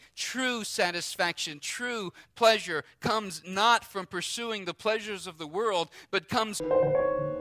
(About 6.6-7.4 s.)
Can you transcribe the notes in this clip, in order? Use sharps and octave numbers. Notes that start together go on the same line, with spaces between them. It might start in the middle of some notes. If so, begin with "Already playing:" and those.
Already playing: D#3 B4
C5
D#3 C5
C#5
D#3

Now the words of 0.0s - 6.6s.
True satisfaction, true pleasure comes not from pursuing the pleasures of the world, but comes